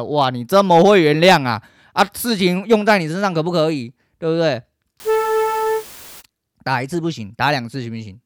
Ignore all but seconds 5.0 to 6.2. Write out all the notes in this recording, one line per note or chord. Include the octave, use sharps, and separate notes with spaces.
A4